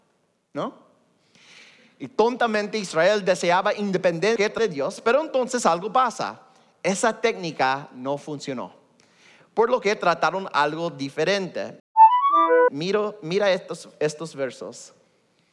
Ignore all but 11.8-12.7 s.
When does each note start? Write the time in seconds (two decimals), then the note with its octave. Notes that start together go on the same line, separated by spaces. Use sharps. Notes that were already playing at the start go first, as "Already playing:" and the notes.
11.95 A5
12.07 B5
12.19 C#6
12.30 E4 D6
12.45 B4